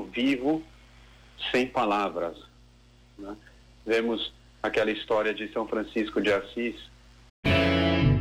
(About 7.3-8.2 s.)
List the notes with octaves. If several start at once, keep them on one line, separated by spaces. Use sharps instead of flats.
F2 C#3 E3 E5
G1 B2 D3